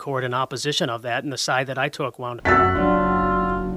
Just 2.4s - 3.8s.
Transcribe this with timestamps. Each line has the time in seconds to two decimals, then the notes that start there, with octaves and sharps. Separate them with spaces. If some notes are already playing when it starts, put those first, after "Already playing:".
2.45 F#2 F#4 F#5 E6 A6 B6
2.75 F#1 F#3 D4 F4